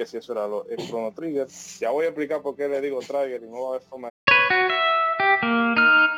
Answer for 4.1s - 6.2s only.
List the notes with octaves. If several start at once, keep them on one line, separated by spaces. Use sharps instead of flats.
B4 C#5
F#4
E5
G4
A#3
D#4 F6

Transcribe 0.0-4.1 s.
si eso era lo, el Chrono Trigger. Ya voy a explicar por qué le digo Trigger y no va a haber forma